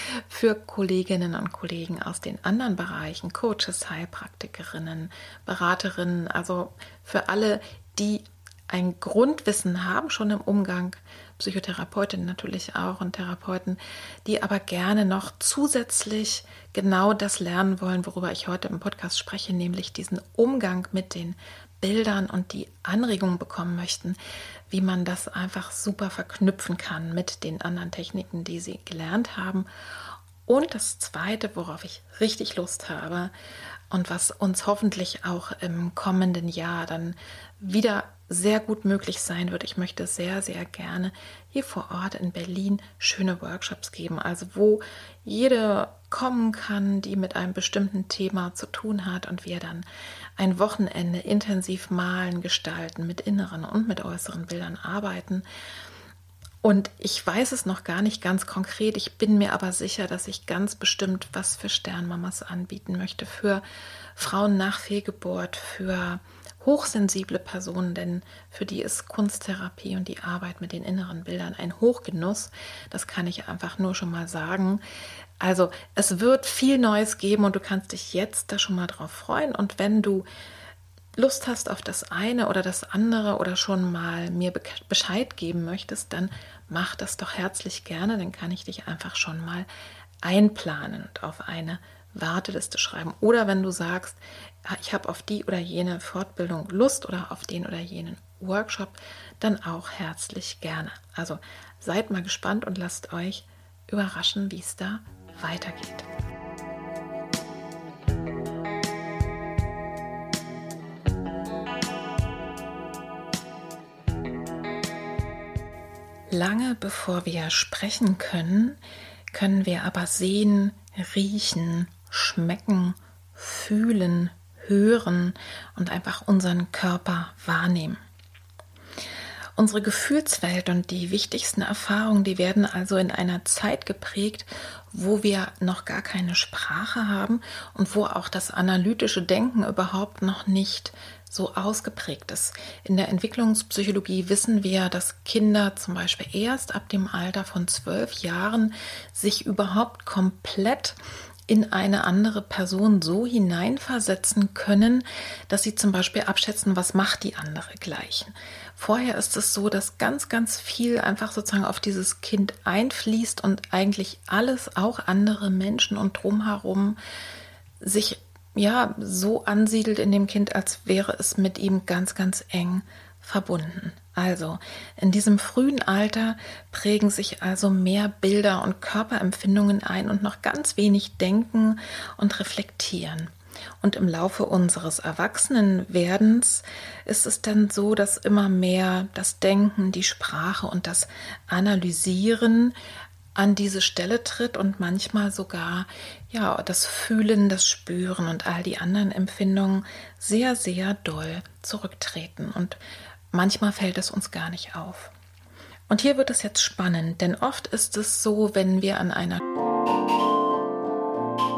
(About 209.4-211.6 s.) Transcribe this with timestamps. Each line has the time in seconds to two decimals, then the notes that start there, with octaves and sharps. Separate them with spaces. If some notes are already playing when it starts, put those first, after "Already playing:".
Already playing: C4 F4 G4
209.55 D3 F3 A#3 D4
209.87 G3 D4 G4 A#4 A#5
210.08 A#5
210.19 A3 D4 A4 C6
210.51 G3 D4 G4
210.83 D3 F3 A3
211.14 A#2 F3 C4
211.39 C6